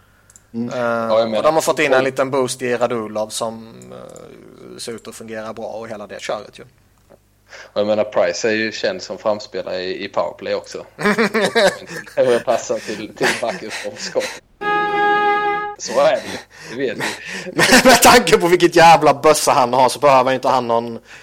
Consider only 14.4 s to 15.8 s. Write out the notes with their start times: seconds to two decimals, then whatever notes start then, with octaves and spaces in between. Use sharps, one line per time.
14.63 G#4
14.93 G#4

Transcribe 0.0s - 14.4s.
Mm. Eh, ja, och de har fått in en liten boost i Radulov som eh, ser ut att fungera bra och hela det köret ju. Och jag menar Price är ju känd som framspelare i, i powerplay också. och passar till, till backen som skott.